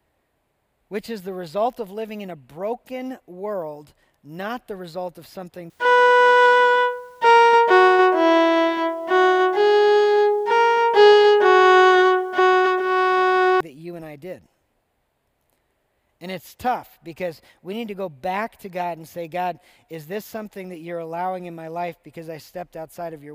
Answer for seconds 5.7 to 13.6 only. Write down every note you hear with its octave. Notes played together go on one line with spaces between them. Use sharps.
B4
A#4
F#4
E4
F#4
G#4
A#4
G#4
F#4
F#4
F#4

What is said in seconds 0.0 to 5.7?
which is the result of living in a broken world, not the result of something